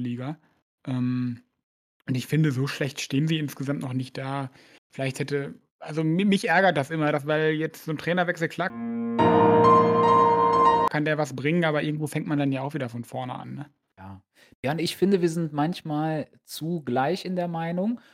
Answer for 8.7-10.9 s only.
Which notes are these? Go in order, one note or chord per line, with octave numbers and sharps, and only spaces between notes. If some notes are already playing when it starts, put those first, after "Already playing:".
Already playing: A#2
A#1 G#2 F3 A#3 A#5
C6
A#5
C6
C6
A#5